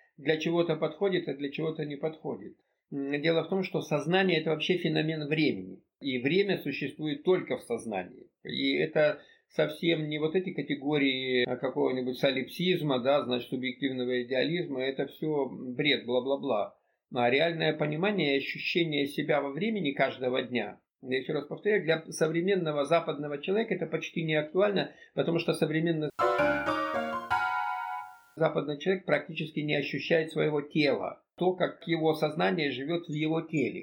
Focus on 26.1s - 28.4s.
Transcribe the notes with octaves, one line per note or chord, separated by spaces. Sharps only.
F#4 B4 D5 F5 C6 E6
C#2 D4 G#5 F6 F#6 D7
D#4 C#5 D#5 D6
A#3 C#5 F5
C6
F#5 G#5 A#5 B5 F6